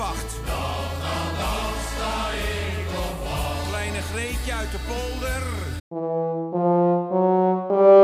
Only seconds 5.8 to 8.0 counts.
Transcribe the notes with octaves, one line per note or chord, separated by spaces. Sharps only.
E3
F3
F#3
G3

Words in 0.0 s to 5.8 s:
wacht. Dag aan dag sta ik op wacht. Kleine Greetje uit de polder.